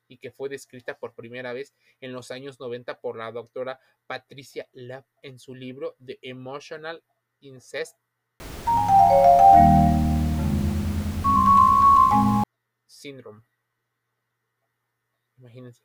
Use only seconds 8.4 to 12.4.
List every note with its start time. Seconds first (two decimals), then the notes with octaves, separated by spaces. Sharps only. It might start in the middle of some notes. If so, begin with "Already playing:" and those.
8.67 G#2 F3 C4 A#5
8.77 G#5
8.89 G5
8.99 F5
9.10 C#5
9.24 F5
9.39 G5
9.53 D#2 D#3 G3 A#3 F5
10.39 F2 C#3 G#3 C4
11.24 G#2 G3 C4 C#6
11.35 C6
11.46 C#6
11.57 C6
11.68 C#6
11.82 C#6
11.96 C6
12.11 A#2 G#3 C4 G#5